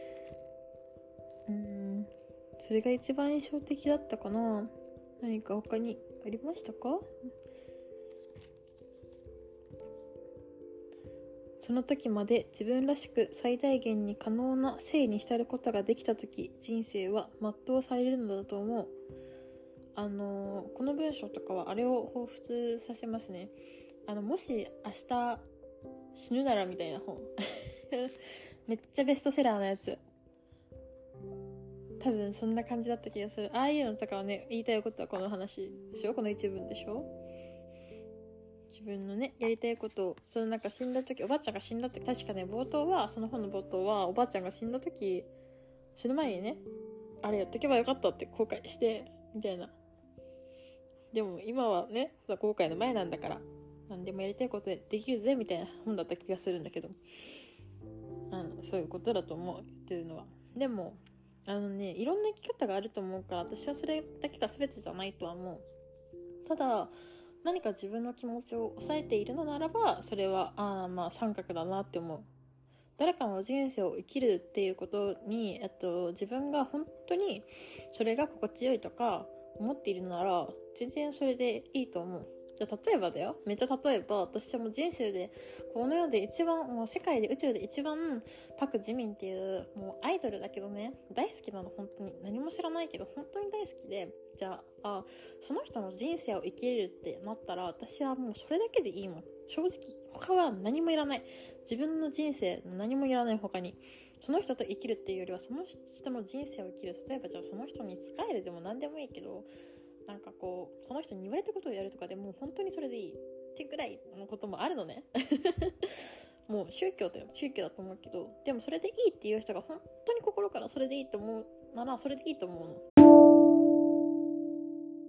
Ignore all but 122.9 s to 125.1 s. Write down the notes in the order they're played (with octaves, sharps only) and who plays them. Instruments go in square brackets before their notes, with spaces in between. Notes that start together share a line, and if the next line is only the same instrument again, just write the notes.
[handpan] D4 E4